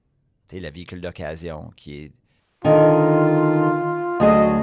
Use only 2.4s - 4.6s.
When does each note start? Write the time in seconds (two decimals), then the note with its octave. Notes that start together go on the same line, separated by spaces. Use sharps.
2.64 D3 D#3 F4
4.20 D2 F#3 G#4 D#5